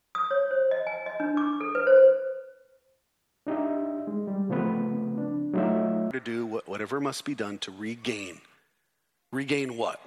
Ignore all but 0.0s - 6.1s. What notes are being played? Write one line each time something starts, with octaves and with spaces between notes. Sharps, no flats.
D#6
C#5
C5
D#5
G#5
D#5
D4
D6
A4
B4
C5
D4 D#4 G4 E5
G#3
G3
C#3 F3 A3 B3 C4 B4
D4
F#3 A3 D#4 F4 C#5 E5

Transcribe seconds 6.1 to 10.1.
to do whatever must be done to regain. Regain what?